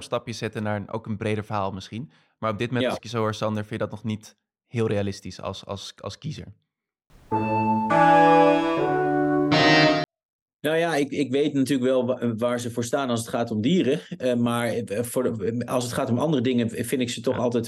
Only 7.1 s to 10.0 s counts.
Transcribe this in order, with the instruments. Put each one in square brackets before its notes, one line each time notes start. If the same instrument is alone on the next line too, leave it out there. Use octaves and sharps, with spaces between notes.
[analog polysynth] A2 [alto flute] A5
[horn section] E3 [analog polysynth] D4 [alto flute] G#5
[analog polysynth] D3 [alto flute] F#4
[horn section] C3 F#3 F4 [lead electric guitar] D#3 D#4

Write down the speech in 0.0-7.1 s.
stapjes zetten naar een, ook een breder verhaal misschien. Maar op dit moment, ja. als ik je zo hoor, Sander, vind je dat nog niet heel realistisch als, als, als kiezer?